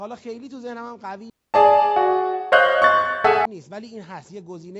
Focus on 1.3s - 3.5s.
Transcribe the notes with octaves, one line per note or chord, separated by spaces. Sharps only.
G#4 D5 A5
F#4
C5 C#5 D#5 F5 F#6 G6
C#6 F#6 A6
G#4 A4 E5 F#5 G#5